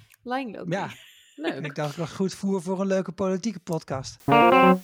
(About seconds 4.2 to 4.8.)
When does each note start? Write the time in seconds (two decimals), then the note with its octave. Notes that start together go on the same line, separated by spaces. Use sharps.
4.28 C#3
4.32 D3 A#3
4.42 F3
4.52 F#3 C4
4.63 F#3